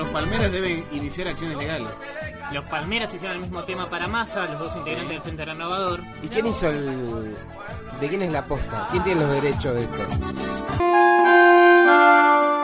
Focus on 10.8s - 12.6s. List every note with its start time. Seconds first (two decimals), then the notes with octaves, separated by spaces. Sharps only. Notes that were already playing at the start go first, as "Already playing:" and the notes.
Already playing: F4
10.93 G#5
11.25 F4 G5
11.56 G5
11.87 D4 F5
12.18 D5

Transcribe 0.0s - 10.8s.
los Palmeras deben iniciar acciones legales. Los Palmeras hicieron el mismo tema para Massa, los dos integrantes del Frente Renovador. ¿Y quién hizo el. ¿De quién es la posta? ¿Quién tiene los derechos de esto?